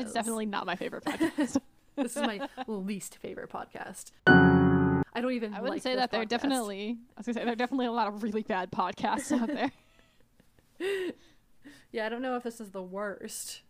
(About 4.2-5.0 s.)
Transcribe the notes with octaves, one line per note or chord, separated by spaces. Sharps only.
F2 C#3 F#3 F#6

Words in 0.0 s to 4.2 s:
It's definitely not my favorite podcast. this is my least favorite podcast.